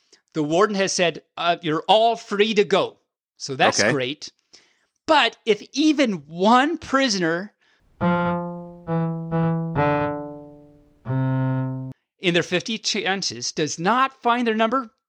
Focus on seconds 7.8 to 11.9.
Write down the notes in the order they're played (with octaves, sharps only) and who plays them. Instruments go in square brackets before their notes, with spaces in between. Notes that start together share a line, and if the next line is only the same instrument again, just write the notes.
[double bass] F3
E3
E3
D3
C3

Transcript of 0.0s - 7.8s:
the warden has said, uh, you're all free to go. So that's Okay. great. But if even one prisoner